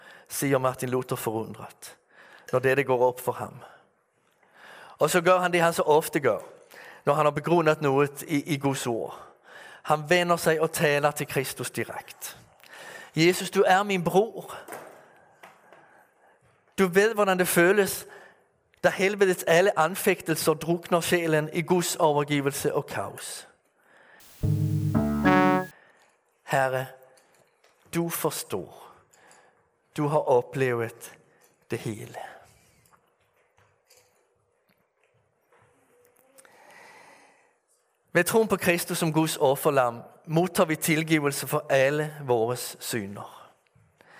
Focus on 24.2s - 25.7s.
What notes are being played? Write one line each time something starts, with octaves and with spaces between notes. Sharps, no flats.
G#2 D3 D#3
D2
D3 F#3 G3 D4 G#6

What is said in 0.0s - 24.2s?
säger Martin Luther förundrat, när det går upp för ham. Och så gør han det han så ofta gør, när han har begrundat något i, i Guds ord. Han vender sig og taler till Kristus direkt. Jesus, du är min bror. Du ved, hvordan det føles, da helvedets alle anfægtelser drukner sjælen i Guds overgivelse og kaos.